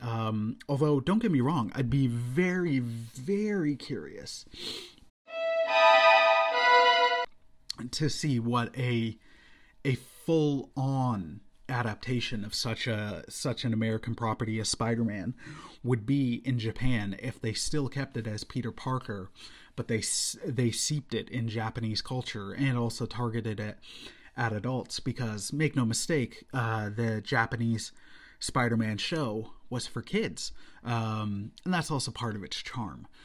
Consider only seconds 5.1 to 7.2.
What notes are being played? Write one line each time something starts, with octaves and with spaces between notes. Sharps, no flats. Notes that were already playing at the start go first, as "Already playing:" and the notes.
E5
E5 G5 A5 B5 D#6
B4 F5 B5 F#6